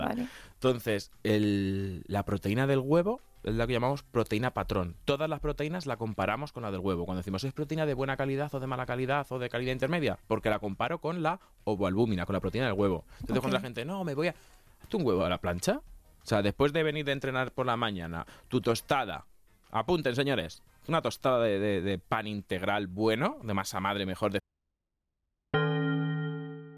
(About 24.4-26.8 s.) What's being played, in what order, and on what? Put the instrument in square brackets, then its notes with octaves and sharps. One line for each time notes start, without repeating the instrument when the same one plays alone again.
[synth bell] D#3 C#4 A4 F6 A#6 G7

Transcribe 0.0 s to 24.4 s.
vale. Entonces, el- la proteína del huevo es la que llamamos proteína patrón. Todas las proteínas la comparamos con la del huevo. Cuando decimos es proteína de buena calidad o de mala calidad o de calidad intermedia, porque la comparo con la ovoalbúmina, con la proteína del huevo. Entonces cuando la gente, no, me voy a... ¿Hazte un huevo a la plancha? O sea, después de venir de entrenar por la mañana, tu tostada, apunten señores, una tostada de, de- de pan integral bueno, de masa madre mejor, de